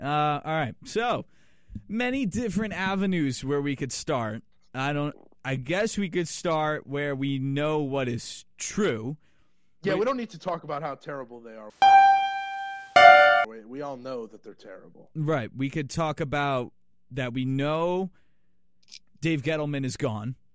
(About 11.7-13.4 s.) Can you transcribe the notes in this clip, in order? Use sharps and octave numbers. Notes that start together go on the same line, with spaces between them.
G5
D5 F5 F#5